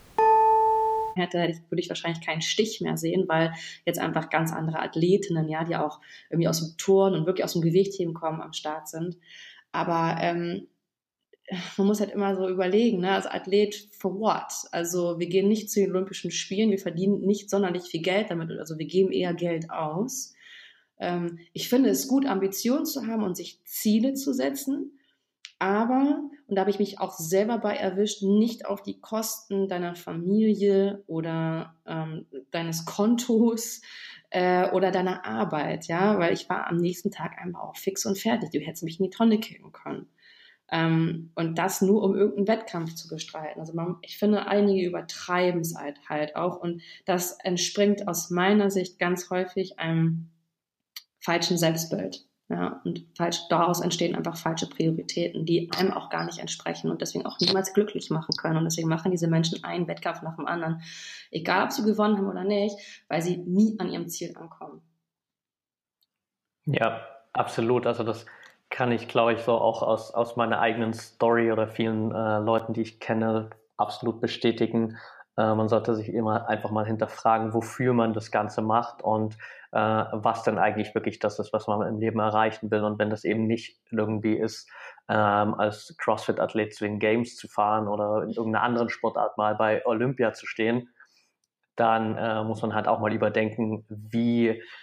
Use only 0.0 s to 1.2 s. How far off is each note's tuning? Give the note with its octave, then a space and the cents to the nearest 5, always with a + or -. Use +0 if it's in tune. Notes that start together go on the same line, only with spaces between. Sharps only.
A4 +10 A5 +0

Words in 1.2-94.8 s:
hätte, hätte ich, würde ich wahrscheinlich keinen Stich mehr sehen, weil jetzt einfach ganz andere Athletinnen, ja, die auch irgendwie aus dem Turn und wirklich aus dem Gewichtheben kommen, am Start sind. Aber ähm, man muss halt immer so überlegen, ne, als Athlet for what? Also wir gehen nicht zu den Olympischen Spielen, wir verdienen nicht sonderlich viel Geld damit, also wir geben eher Geld aus. Ähm, ich finde es gut, Ambitionen zu haben und sich Ziele zu setzen, aber, und da habe ich mich auch selber bei erwischt, nicht auf die Kosten deiner Familie oder ähm, deines Kontos äh, oder deiner Arbeit, ja, weil ich war am nächsten Tag einfach auch fix und fertig. Du hättest mich in die Tonne kicken können. Ähm, und das nur, um irgendeinen Wettkampf zu bestreiten. Also man, ich finde, einige übertreiben es halt, halt auch. Und das entspringt aus meiner Sicht ganz häufig einem falschen Selbstbild. Ja, und falsch, daraus entstehen einfach falsche Prioritäten, die einem auch gar nicht entsprechen und deswegen auch niemals glücklich machen können. Und deswegen machen diese Menschen einen Wettkampf nach dem anderen, egal ob sie gewonnen haben oder nicht, weil sie nie an ihrem Ziel ankommen. Ja, absolut. Also das kann ich, glaube ich, so auch aus, aus meiner eigenen Story oder vielen äh, Leuten, die ich kenne, absolut bestätigen. Äh, man sollte sich immer einfach mal hinterfragen, wofür man das Ganze macht und äh, was denn eigentlich wirklich das ist, was man im Leben erreichen will. Und wenn das eben nicht irgendwie ist, ähm, als CrossFit-Athlet zu den Games zu fahren oder in irgendeiner anderen Sportart mal bei Olympia zu stehen, dann äh, muss man halt auch mal überdenken, wie